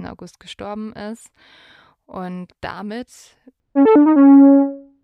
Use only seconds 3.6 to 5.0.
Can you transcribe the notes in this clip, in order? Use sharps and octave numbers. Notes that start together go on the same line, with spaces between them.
C#4
A4
D4
D#4
C#4